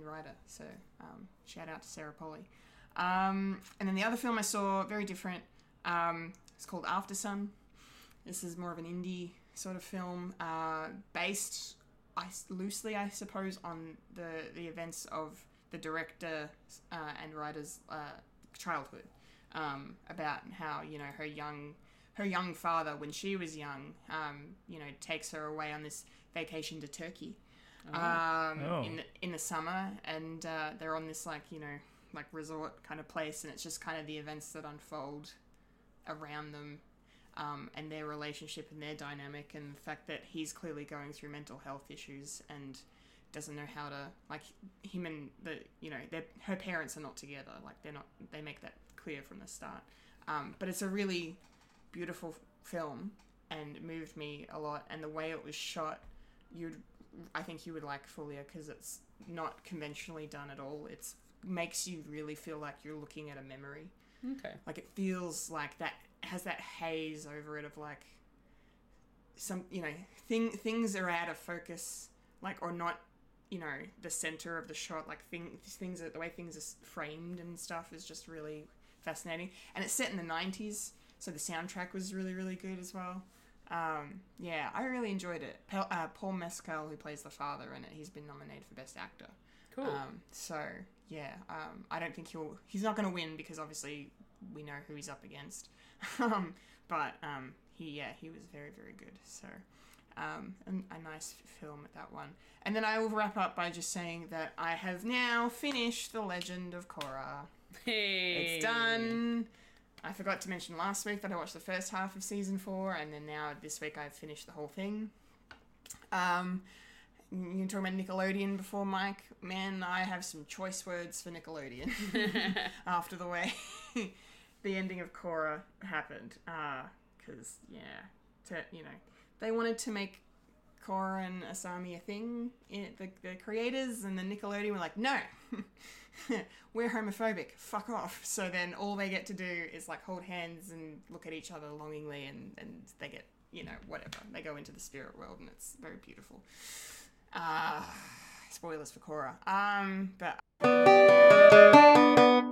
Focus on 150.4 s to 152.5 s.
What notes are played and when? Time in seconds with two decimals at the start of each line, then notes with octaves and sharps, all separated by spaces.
150.64 B3 D5
150.86 G4
151.08 B3
151.30 G#3
151.52 G#3
151.73 D4
151.95 B3
152.17 B3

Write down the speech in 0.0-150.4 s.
writer. So, um, shout out to Sarah Polley. Um, and then the other film I saw, very different. Um, it's called Aftersun. This is more of an indie sort of film, uh, based I, loosely, I suppose, on the the events of the director uh, and writer's uh, childhood. Um, about how you know her young her young father, when she was young, um, you know, takes her away on this vacation to Turkey um, Oh. in the, in the summer, and uh, they're on this like you know like resort kind of place, and it's just kind of the events that unfold around them um, and their relationship and their dynamic and the fact that he's clearly going through mental health issues and doesn't know how to like him and the you know their her parents are not together like they're not they make that clear from the start um, but it's a really beautiful film and moved me a lot and the way it was shot you'd I think you would like Fulia because it's not conventionally done at all. It's makes you really feel like you're looking at a memory. Okay. like it feels like that has that haze over it of like some you know thing things are out of focus like or not you know the center of the shot. Like thing, things are the way things are framed and stuff is just really fascinating. And it's set in the 90s so the soundtrack was really really good as well um, yeah i really enjoyed it Paul, uh, paul mescal who plays the father in it he's been nominated for best actor Cool. um, so yeah, um, I don't think he'll. He's not going to win because obviously we know who he's up against. um, but um, he, yeah, he was very, very good. So um, a, a nice film at that one. And then I will wrap up by just saying that I have now finished The Legend of Korra. Hey. It's done. I forgot to mention last week that I watched the first half of season four, and then now this week I've finished the whole thing. Um, you talking about Nickelodeon before, Mike. Man, I have some choice words for Nickelodeon after the way the ending of Korra happened. Because, yeah, to, you know, they wanted to make Korra and Asami a thing, i- the, the creators, and the Nickelodeon were like, no, we're homophobic, fuck off. So then all they get to do is like hold hands and look at each other longingly, and, and they get, you know, whatever. They go into the spirit world, and it's very beautiful. Uh, spoilers for Korra. Um, but